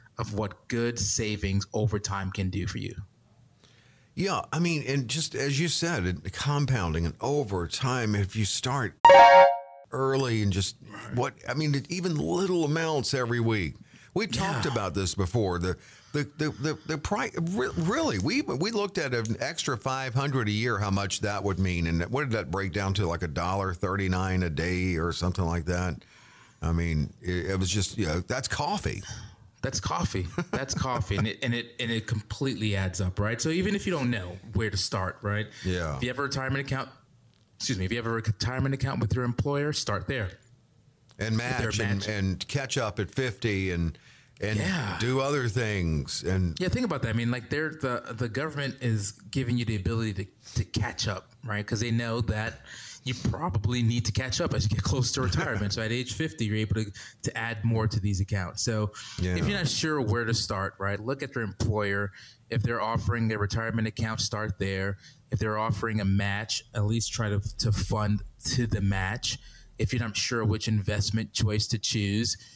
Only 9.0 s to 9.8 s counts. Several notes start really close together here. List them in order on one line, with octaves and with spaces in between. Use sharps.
A#5 C#5 G5 F5